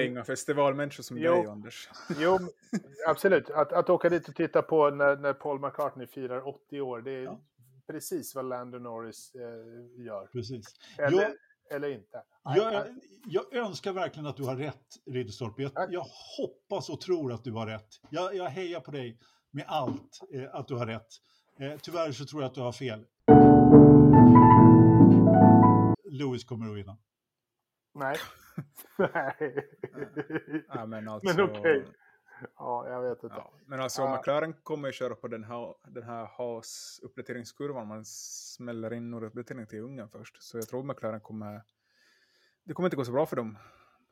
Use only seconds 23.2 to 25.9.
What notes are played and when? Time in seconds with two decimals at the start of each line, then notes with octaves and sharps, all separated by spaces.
23.28 E1 D2 D3 A3 F#5
23.70 E1 D2 D3 A3
24.13 B1 A2 E3 B3 A5
24.35 B5
24.42 A5
24.50 B5
24.56 B1 A2 E3 B3
24.99 A1 A2 F#3 B3
25.26 E5
25.33 F#5
25.41 A1 A2 F#3 B3 A5
25.62 B5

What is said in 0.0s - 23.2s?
är inga festivalmänniskor som Jo. dig, Anders. Jo, absolut. Att, att åka dit och titta på när, när Paul McCartney firar 80 år, det är Ja. precis vad Lando Norris eh, gör. Precis. Eller, Jag, eller inte. jag, jag önskar verkligen att du har rätt, Ridderstolpe. Jag, jag hoppas och tror att du har rätt. Jag, jag hejar på dig med allt, eh, att du har rätt. Eh, tyvärr så tror jag att du har fel.